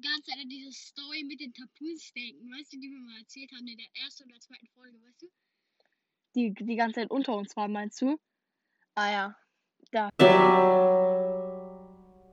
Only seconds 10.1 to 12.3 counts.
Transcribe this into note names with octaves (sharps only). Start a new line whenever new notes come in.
F#3 G3 D5 E5